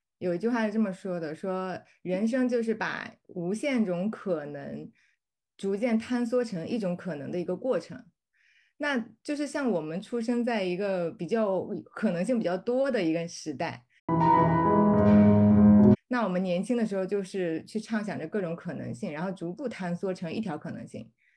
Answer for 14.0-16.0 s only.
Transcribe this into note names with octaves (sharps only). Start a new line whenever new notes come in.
E3 B5
A#5
E3 B5
G#3
G#2
G#2
G#2
B2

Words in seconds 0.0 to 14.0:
有一句话是这么说的：说人生就是把无限种可能逐渐坍缩成一种可能的一个过程。那就是像我们出生在一个比较可能性比较多的一个时代。